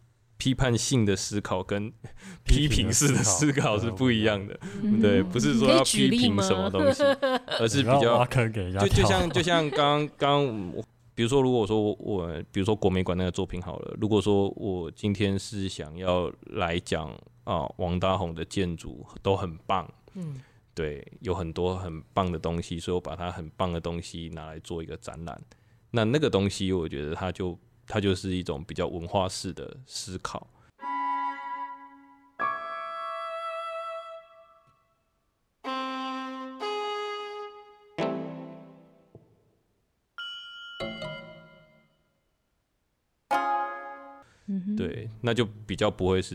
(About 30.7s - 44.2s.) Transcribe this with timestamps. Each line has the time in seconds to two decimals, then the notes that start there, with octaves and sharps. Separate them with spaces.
30.80 C#4 B5
32.40 E5 C#6 D6 G#6
35.65 C4
36.60 G#4
37.98 E3 G3 A3 C4
40.18 F6 F#7
40.80 A1 C#5 E5 C7
41.02 D#5 B5
43.31 C#4 F4 G#4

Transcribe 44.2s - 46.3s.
嗯，对，那就比较不会是。